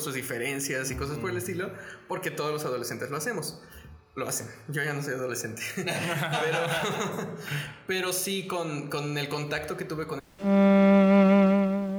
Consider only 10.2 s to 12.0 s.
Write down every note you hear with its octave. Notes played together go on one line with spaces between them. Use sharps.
G3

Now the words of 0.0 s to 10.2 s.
sus diferencias y cosas por el estilo, porque todos los adolescentes lo hacemos. Lo hacen. Yo ya no soy adolescente. pero, pero sí, con, con el contacto que tuve con